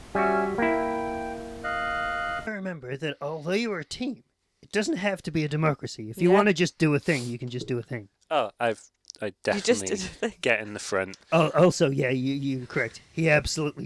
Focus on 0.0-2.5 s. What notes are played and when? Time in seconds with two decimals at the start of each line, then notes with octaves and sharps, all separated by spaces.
0.15 G3 C#4 F#4 E5 G#5
0.58 A#3 E4 G5
1.64 D#5 F5 F#6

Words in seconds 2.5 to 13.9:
remember that although you're a team, it doesn't have to be a democracy. If you Yeah. want to just do a thing, you can just do a thing. Oh, I've I You definitely just did a thing. get in the front. Oh, also, yeah, you you're correct. He absolutely